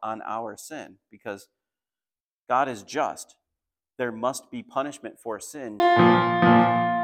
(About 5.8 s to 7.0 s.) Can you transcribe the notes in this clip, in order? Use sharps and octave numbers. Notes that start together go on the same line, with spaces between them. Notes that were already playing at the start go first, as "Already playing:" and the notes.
Already playing: F4
A#2 F3
A#2 F3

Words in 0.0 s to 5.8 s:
on our sin because God is just. There must be punishment for sin.